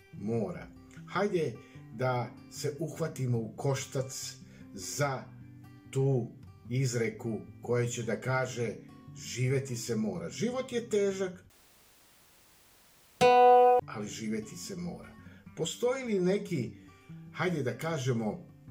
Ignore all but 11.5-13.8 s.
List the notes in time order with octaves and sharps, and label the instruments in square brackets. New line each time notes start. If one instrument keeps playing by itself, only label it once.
[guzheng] B3